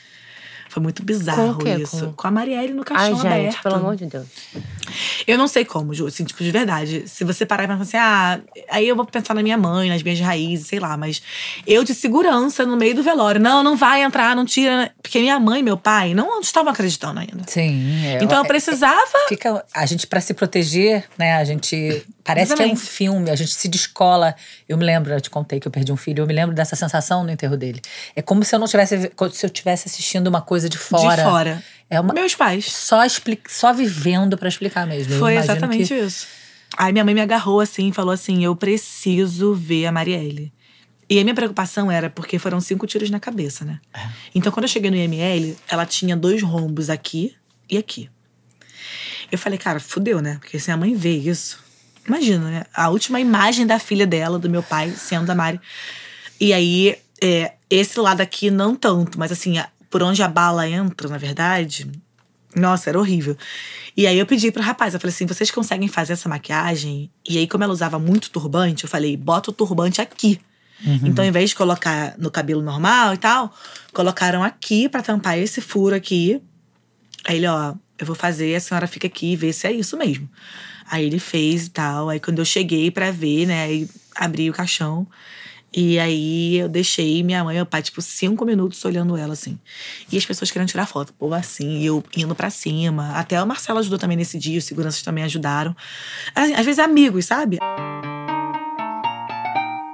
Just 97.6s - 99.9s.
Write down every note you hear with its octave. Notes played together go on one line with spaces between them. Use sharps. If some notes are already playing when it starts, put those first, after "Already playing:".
Already playing: G3 A#5
D3
D3
D#4
D#4
A3
A#2 A#5
A#2 A5
F#5
D#4 G5